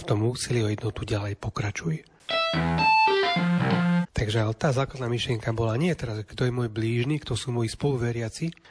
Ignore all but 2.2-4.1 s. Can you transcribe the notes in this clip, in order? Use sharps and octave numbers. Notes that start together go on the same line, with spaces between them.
E5
E2
A5
G4
F5
F3
C2
F3